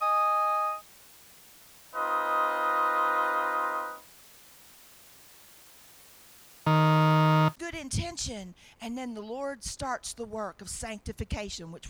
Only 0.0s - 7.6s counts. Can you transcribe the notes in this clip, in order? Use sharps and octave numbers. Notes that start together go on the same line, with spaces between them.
D#5 G#5 D#6
C4 D#4 F4 B4 D#5
D#3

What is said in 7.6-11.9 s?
good intention, and then the Lord starts the work of sanctification, which